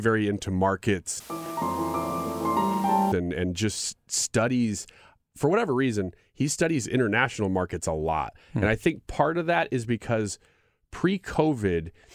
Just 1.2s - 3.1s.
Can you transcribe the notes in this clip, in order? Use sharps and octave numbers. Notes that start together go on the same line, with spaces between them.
E3 D6
E3
A#5
F2 C6
E3
E3 D6
F2
A3
E3 C6
G3 A#5
G3
G5
G3 A5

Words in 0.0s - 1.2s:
very into markets